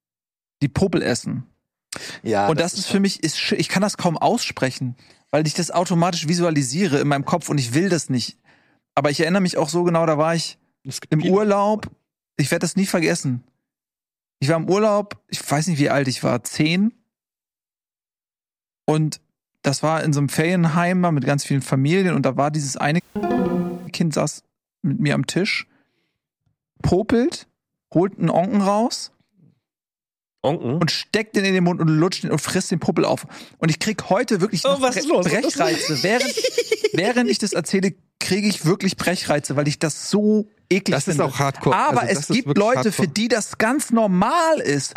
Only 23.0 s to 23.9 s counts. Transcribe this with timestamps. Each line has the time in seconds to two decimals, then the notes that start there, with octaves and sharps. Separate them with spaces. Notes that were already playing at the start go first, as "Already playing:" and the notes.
23.16 G#3
23.23 F4
23.31 B3
23.38 F#3
23.46 F3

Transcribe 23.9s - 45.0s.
Kind saß mit mir am Tisch, popelt, holt einen Onken raus Onken. und steckt den in den Mund und lutscht den und frisst den Puppel auf. Und ich krieg heute wirklich Oh, noch was ist los? Brechreize. Während, während ich das erzähle, kriege ich wirklich Brechreize, weil ich das so eklig Das ist finde. auch hardcore. Aber Also es ist gibt Leute, hardcore. für die das ganz normal ist.